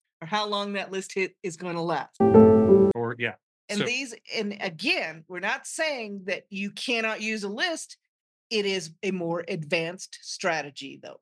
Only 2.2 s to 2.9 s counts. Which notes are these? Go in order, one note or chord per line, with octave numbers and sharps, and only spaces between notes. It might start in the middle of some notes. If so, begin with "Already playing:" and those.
Already playing: A2 G4
A2 A4
G3